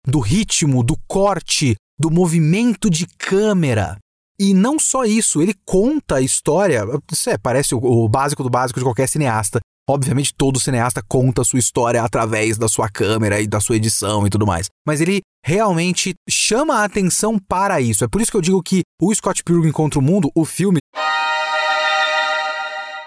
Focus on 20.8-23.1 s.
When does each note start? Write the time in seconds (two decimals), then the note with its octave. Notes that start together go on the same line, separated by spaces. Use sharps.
20.95 D#5 G5 A#5 F6 A#6 B6